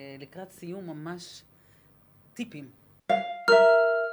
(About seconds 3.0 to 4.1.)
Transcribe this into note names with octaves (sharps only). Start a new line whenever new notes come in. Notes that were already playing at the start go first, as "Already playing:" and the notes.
F5
A#4 E5 F6